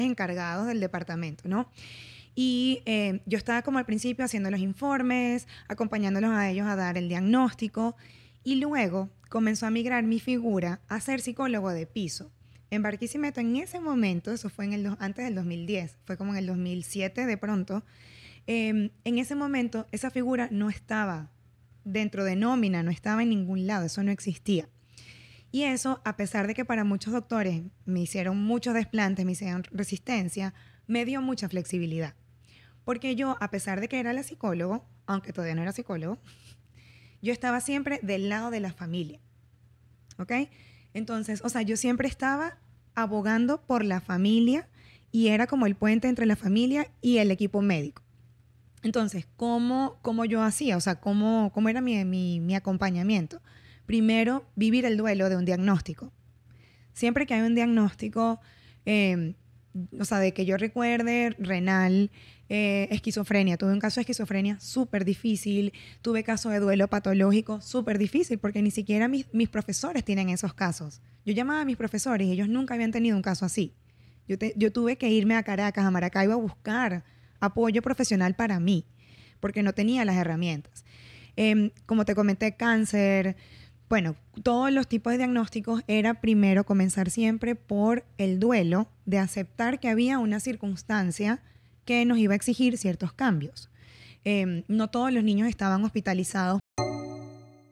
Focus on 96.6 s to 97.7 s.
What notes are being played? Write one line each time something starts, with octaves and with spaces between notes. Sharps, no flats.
A#2 D4 F#4 D#5 C7